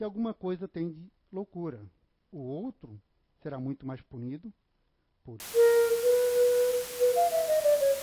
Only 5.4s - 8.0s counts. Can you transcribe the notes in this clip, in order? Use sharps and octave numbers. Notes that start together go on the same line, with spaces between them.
A#4
B4
B4
F5
E5
D#5
D5
C#5